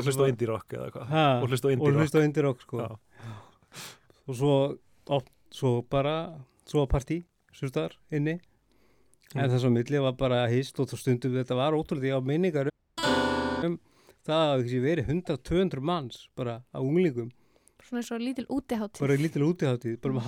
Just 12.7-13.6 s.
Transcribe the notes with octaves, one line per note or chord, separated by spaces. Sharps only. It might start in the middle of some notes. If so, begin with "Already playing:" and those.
E4
E2 C3 E3 D4